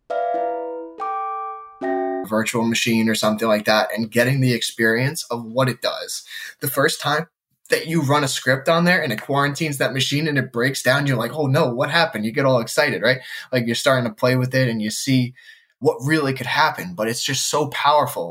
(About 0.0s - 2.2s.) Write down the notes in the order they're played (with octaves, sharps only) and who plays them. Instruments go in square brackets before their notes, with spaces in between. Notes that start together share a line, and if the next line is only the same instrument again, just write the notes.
[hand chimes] B4 D5 E5 F5
E4 B4
A4 G5 D6
C#4 F#4 E5 G5 A#6